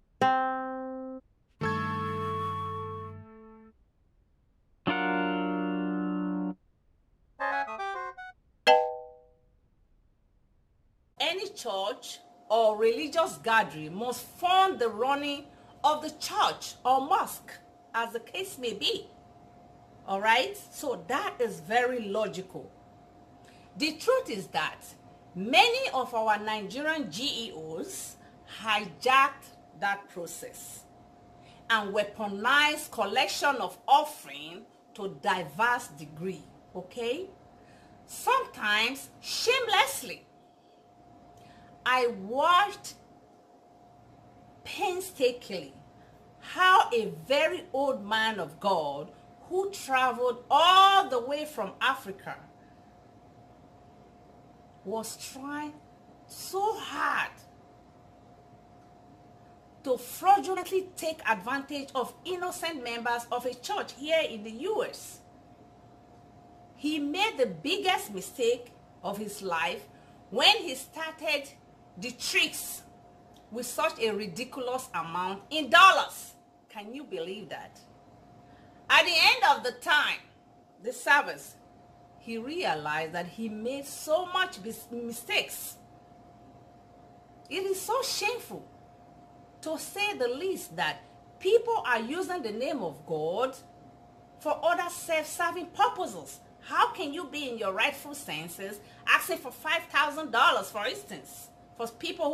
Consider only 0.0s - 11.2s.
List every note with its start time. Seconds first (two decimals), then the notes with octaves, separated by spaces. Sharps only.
0.21 C4
1.61 G2 D#3 A3 A4 C#6 G#6
4.87 F#3 D4 F4 A#4 F#5
7.40 C#4 C5 C#5 D#5 A5
7.51 C#4 E5 F#5 G#5
7.67 A3 E5 D#6
7.79 G4 G5 D6
7.94 F#4 C5
8.18 F#5
8.67 B4 D#5 G5 A5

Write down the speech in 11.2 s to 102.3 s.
any church or religious gathering must fund the running of the church or mosque as the case may be. All right? So that is very logical the truth is that many of our nigerian G.O.s hijacked that process and weaponized collection of offering to diverse degree okay? Sometimes shamelessly i watched painstakingly how a very old man of god who traveled all the way from africa was trying so hard to fraudulently take advantage of innocent members of a church here in the US. He made the biggest mistake of his life when he started the tricks with such a ridiculous amount in dollars. Can you believe that? At the end of the time, the service, he realized that he made so much mistakes. It is so shameful to say the least that people are using the name of God for other self-serving purposes. How can you be in your rightful senses asking for $5,000 for instance for people